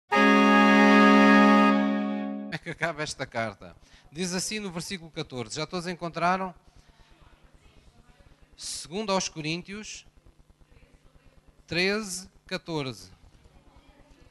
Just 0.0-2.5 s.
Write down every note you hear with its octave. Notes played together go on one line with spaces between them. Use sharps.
G#3 C#4 F#4 G#4 G#5 A#5